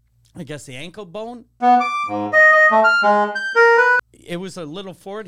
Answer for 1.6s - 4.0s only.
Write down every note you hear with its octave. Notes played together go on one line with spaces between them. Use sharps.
B3
D6
G#2
D#5
D#5
A3
F6
G#3
G6
A#4
B4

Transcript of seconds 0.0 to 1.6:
I guess the ankle bone.